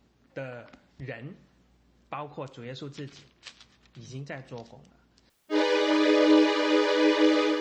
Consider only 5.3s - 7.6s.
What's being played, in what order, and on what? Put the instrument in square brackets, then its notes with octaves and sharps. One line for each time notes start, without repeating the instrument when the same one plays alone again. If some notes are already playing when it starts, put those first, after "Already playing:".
[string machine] D#4 G#4 B4 D5